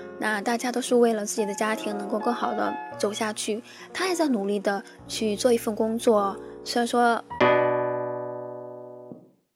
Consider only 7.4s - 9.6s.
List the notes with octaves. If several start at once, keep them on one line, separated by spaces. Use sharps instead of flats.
B2 D4